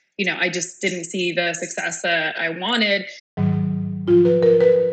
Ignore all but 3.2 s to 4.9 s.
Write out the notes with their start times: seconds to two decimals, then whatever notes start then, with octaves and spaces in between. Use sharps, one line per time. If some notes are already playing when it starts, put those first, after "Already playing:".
3.37 G#2 D#3 F#3
4.07 G#2 F4
4.10 F3
4.25 B4
4.43 A#4
4.61 B4